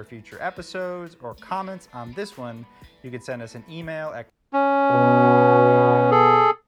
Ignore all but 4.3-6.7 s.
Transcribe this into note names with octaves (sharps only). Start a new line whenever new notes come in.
C#4
B2
G#4 A4